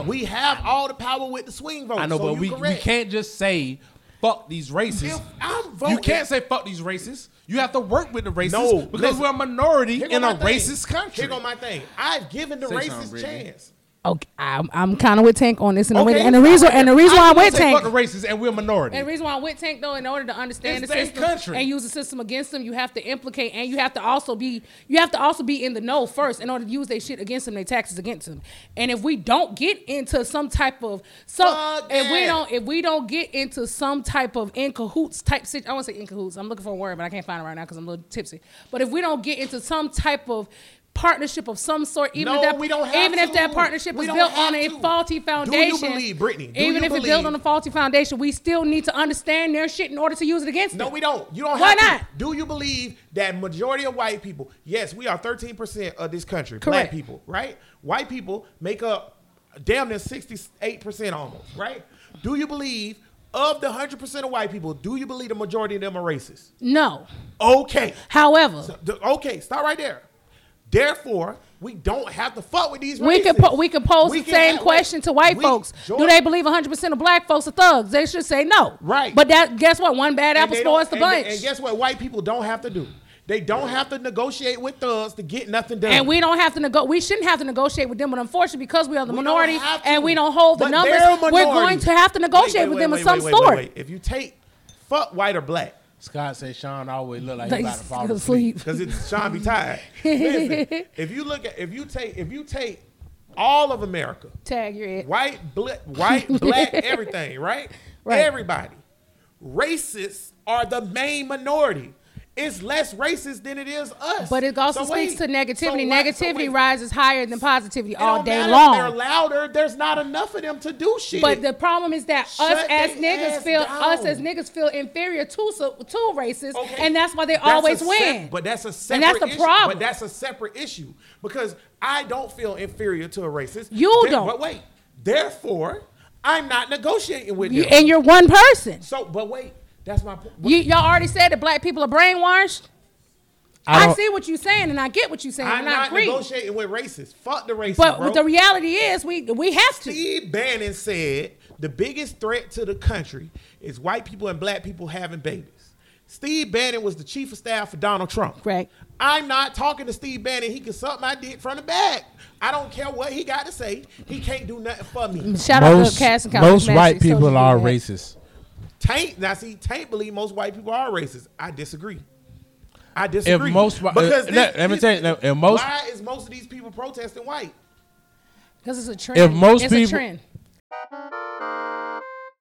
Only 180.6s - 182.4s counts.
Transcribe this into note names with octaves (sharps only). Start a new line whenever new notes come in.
B4 D#5 F#5 G5 A#5
C#4 D4
F4 A4 A#4 D5
A#3 D#4 G#4 A#4 C5 F#6
C5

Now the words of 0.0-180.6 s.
We have all the power with the swing vote. I know, so but we, we can't just say fuck these races. I'm you can't say fuck these races. You have to work with the races No, because listen. we're a minority in a thing. racist country. Here go my thing. I've given the Say racist chance. Okay, I'm, I'm kind of with Tank on this, and, the Okay, way- and the reason and the reason why I I went say Tank fuck the races and we're a minority. And the reason why I went tank though, in order to understand It's the system country. and use the system against them, you have to implicate and you have to also be you have to also be in the know first in order to use their shit against them, their taxes against them. And if we don't get into some type of so Fuck if we don't if we don't get into some type of in cahoots type sit I want to say in cahoots. I'm looking for a word, but I can't find it right now because I'm a little tipsy. But if we don't get into some type of partnership of some sort, even No, if that we don't have even if that to. partnership We is built on a to. faulty Do you foundation, believe, Brittany? Do even if it's built on a faulty foundation, we still need to understand their shit in order to use it against No, them. No, we don't. You don't Why have to. not? Do you believe that majority of white people? Yes, we are 13% of this country. Correct. Black people, right? White people make up damn near 68% almost, right? Do you believe of the 100% of white people, do you believe the majority of them are racist? No. Okay. However, The- okay, stop right there. Therefore, we don't have to fuck with these we racists. could po- we can pose We the can same have- question to white we- folks. George- Do they believe 100 percent of black folks are thugs? They should say no. Right. But that guess what? One bad apple spoils the bunch. And guess what? White people don't have to do. They don't have to negotiate with thugs to get nothing done. And we don't have to nego- We shouldn't have to negotiate with them, but unfortunately, because we are the We minority and we don't hold the numbers, we're going to have to negotiate Wait, wait, with wait, them of some sort. wait, wait. If you take Fuck white or black. Scott said Sean always look like he Like, about to fall go asleep. Because it's Sean be tired. Listen, if you look at if you take if you take all of America, Tag your it. white, bla- white, black, everything, right? Right. Everybody. Racists are the main minority. It's less racist than it is us. But it also So speaks wait, to negativity. so why- so negativity rises higher than positivity it all day long. They're louder. There's not enough of them to do shit. But the problem is that Shut us as niggas ass feel down. us as niggas feel inferior to so- to races, Okay. and that's why they That's always sep- win. but that's a separate And that's the issue. problem. But that's a separate issue because I don't feel inferior to a racist. You There- don't. But wait, therefore, I'm not negotiating with You- them. and you're one person. so, but wait, that's my point. You, y'all already said that black people are brainwashed. I I, see what you're saying, and I get what you're saying, I'm and I not agree. negotiating with racists. Fuck the racists, But bro. the reality is, we we have to. Steve Bannon said the biggest threat to the country is white people and black people having babies. Steve Bannon was the chief of staff for Donald Trump. Correct. I'm not talking to Steve Bannon. He can suck my dick from the back. I don't care what he got to say. He can't do nothing for me. Shout out Most, to Cass and most white people are racist. Tank now see Tank believe most white people are racist. I disagree. I disagree. If most because uh, let- let me this- tell you, if most- why is most of these people protesting white? because it's a trend. If most it's people- a trend.